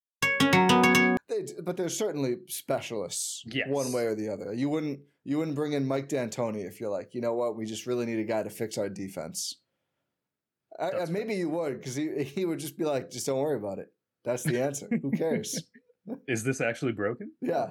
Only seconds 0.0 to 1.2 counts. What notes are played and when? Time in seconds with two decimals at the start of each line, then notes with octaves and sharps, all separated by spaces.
0.22 C#5
0.40 C#4
0.53 F#3
0.69 B3
0.83 C#5
0.95 C#5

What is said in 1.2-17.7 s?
They, but they're certainly specialists. Yes. one way or the other. You wouldn't you wouldn't bring in Mike D'Antoni if you're like, you know what, we just really need a guy to fix our defense. I, maybe you would because he he would just be like, just don't worry about it. That's the answer. Who cares? Is this actually broken? Yeah.